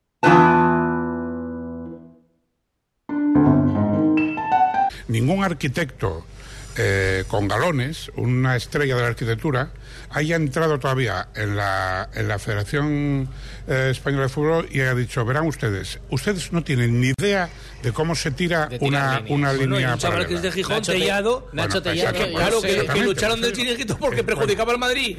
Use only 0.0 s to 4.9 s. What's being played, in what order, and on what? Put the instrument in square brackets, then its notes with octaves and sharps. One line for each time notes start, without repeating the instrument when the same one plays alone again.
[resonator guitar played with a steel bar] E2 E3 G#3 F4 B4 A5
[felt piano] D4
D2
G1
G#2
D#3
E7
A5
F#5
G5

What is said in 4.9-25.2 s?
ningún arquitecto eh, con galones, una estrella de la arquitectura, haya entrado todavía en la, en la Federación eh, Española de Fútbol y haya dicho, verán ustedes, ustedes no tienen ni idea de cómo se tira una, líneas. una Bueno, línea chaval que es de paralela. Gijón, Nacho Te- Tellado. Nacho Bueno, Tellado, yo Claro, que, que lucharon del chiringuito porque perjudicaba al Madrid.